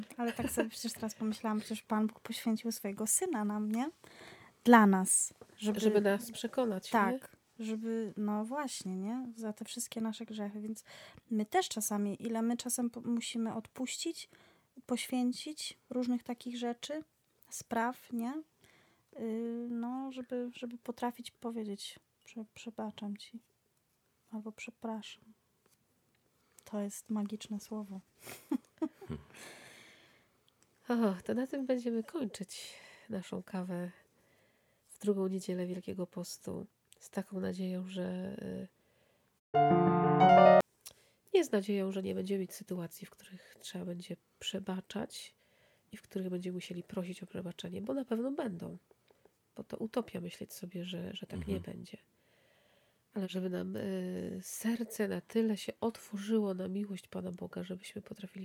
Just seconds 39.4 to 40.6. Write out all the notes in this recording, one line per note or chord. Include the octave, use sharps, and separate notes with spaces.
D3 F5
F3
F3
D3
F#3 F#5
F5
F#3 D5
D#5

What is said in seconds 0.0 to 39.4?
Ale tak sobie przecież teraz pomyślałam, przecież Pan Bóg poświęcił swojego Syna nam, nie? Dla nas. Żeby, Żeby nas przekonać, nie? Tak. Żeby, no właśnie, nie? Za te wszystkie nasze grzechy. Więc my też czasami, ile my czasem musimy odpuścić, poświęcić różnych takich rzeczy, spraw, nie? Yy, no, żeby, żeby potrafić powiedzieć, prze, przebaczam ci. Albo przepraszam. To jest magiczne słowo. O, to na tym będziemy kończyć naszą kawę drugą niedzielę Wielkiego Postu. Z taką nadzieją, że y,